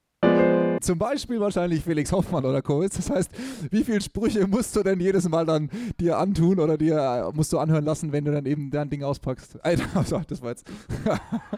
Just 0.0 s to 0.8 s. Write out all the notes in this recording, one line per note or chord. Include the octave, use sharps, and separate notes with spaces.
F3 G#3 B3 D5
C5